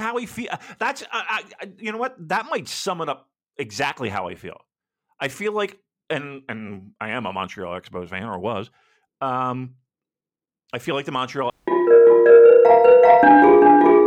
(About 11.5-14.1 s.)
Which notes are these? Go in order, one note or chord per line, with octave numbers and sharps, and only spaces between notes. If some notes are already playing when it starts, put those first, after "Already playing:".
F4
A#4 D5
F4
A#4 D5
B4
F5 A#5
B4
F5 A#5
D4
F4 G#4
D4
F4 G#4